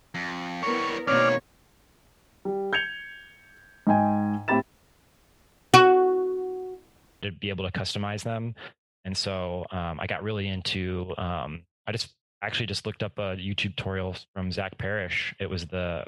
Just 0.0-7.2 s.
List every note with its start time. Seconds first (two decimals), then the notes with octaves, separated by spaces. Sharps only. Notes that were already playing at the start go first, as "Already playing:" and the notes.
0.15 F2
0.63 G3 B3 E4 A#4 C#5 C#6
1.07 G#2 B2 D#3 A#3 C4 C#5 D5 F6
2.45 G3
2.73 G6 G#6 C#7 F7
3.87 G#2 D#5 G5 G#5
4.48 A2 C4 G4 B5 A6 E7
5.74 F#4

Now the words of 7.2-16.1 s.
to be able to customize them. and so um, I got really into. Um, I just actually just looked up a YouTube tutorial from Zak Parrish. It was the